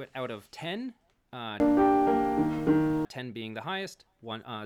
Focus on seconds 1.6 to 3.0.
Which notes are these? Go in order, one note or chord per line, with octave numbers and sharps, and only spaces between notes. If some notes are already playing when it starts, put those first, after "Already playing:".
Already playing: A#3 D4
G4
A#3
D#3
D#3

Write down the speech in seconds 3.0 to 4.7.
ten being the highest, one uh,